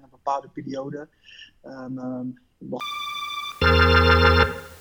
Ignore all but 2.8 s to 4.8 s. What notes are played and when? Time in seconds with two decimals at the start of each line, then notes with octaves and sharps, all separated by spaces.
2.81 D6
3.62 E2 G#4 A#4 C5 F6 A6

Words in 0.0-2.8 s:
een bepaalde periode. Um, um,